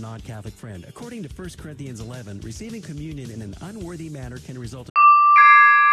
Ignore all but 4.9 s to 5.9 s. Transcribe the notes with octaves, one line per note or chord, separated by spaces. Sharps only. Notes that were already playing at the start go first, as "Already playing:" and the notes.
D6
G#6 C7 D7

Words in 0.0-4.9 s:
non Catholic friend. According to 1 Corinthians 11, receiving communion in an unworthy manner can result